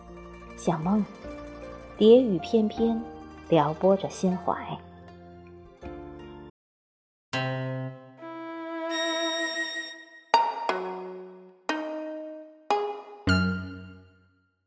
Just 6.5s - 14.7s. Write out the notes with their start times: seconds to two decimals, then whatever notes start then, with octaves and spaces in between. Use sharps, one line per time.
7.33 C3
8.19 E4
8.92 A#6
10.34 A#5
10.69 F#3
11.69 D#4
12.70 G#4
13.27 F#2 F6